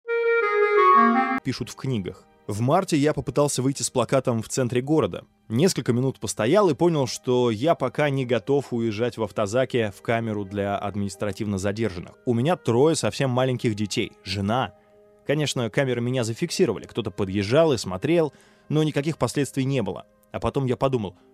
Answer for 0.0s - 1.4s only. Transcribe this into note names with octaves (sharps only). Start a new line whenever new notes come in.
A#4
A#4
G#4
G#4
F#4
A#3
C4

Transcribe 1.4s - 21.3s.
пишут в книгах. В марте я попытался выйти с плакатом в центре города. Несколько минут постоял и понял, что я пока не готов уезжать в автозаке в камеру для административно задержанных. У меня трое совсем маленьких детей, жена. Конечно, камеры меня зафиксировали, кто-то подъезжал и смотрел, но никаких последствий не было. А потом я подумал,